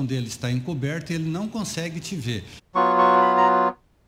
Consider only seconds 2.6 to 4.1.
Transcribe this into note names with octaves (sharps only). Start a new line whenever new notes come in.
F#3 B3 F4 C#6
C#6
B5
A#5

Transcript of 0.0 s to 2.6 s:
dele está encoberta e ele não consegue te ver.